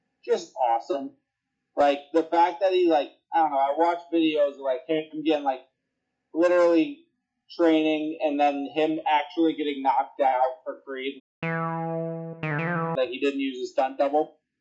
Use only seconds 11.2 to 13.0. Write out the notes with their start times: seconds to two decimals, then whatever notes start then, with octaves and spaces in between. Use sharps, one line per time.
11.43 E3
12.43 D#3
12.51 D3
12.59 E3
12.67 F3
12.75 E3